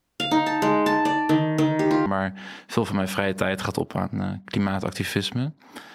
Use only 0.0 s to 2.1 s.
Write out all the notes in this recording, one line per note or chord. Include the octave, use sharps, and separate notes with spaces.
F5
D#4
A5
G#3
A5
D5
D#3
D#3
G4
F4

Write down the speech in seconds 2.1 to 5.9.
Maar veel van mijn vrije tijd gaat op aan uh, klimaatactivisme.